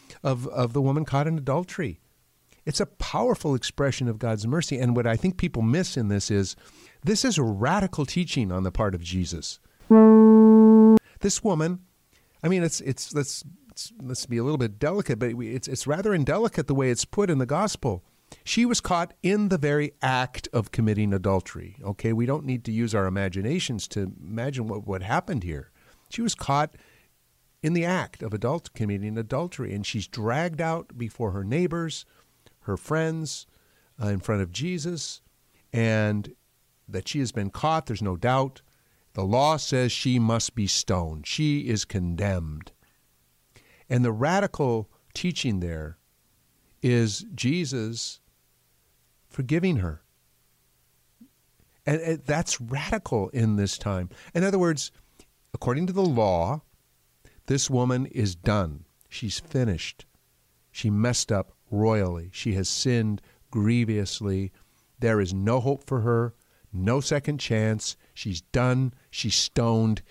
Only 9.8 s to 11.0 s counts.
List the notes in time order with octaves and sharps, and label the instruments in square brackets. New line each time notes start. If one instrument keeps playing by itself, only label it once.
[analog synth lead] A3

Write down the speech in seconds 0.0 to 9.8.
of, of the woman caught in adultery. It's a powerful expression of God's mercy. And what I think people miss in this is this is a radical teaching on the part of Jesus.